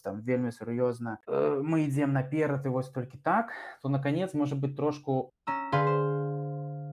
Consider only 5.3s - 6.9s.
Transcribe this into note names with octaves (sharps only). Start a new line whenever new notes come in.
C#4 A#5 E6
D3 G#4 B4 F5 C6 G6
C5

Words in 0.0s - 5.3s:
там вельмі сур'ёзна. Э, мы ідзем наперад і вось толькі так то наконец может быть трошку